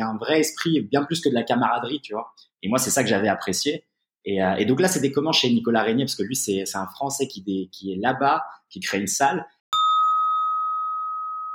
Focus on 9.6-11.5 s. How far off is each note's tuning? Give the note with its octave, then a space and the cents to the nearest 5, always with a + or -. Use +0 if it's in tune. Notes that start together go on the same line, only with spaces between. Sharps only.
D#6 +30